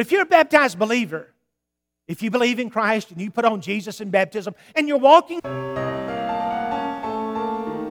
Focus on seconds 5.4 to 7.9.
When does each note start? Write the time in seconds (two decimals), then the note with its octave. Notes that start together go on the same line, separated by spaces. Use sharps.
5.44 C3 C#5
5.76 C2 D#5
6.08 A#3 F5
6.29 A5
6.40 A#3
6.51 F#5
6.71 C#4 A5
7.03 A3 A5
7.35 A#3 A5
7.67 D#3